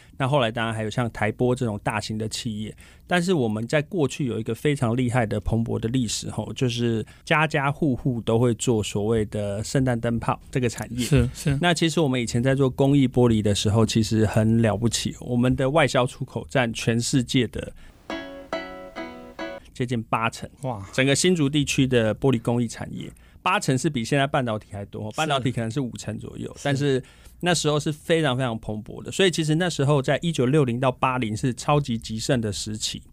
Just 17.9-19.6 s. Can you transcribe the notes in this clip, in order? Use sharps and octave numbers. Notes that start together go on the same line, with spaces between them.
F#3 C#4 E4 C#5
F#3 C#4 E4 E5
F#3 B3 E4
F#3 B3 E4 C#5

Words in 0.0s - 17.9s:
那后来当然还有像台玻这种大型的企业。但是我们在过去有一个非常厉害的蓬勃的历史，吼，就是家家户户都会做所谓的圣诞灯泡这个产业。是是。那其实我们以前在做工艺玻璃的时候，其实很了不起，我们的外销出口占全世界的